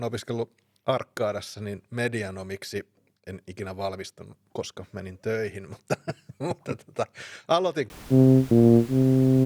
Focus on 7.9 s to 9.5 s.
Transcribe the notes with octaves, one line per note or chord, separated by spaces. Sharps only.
C3
A#2
C3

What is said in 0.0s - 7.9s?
opiskellut Arkkaadassa, niin medianomiksi en ikinä valmistunut, koska menin töihin, mutta, mutta tota, aloitin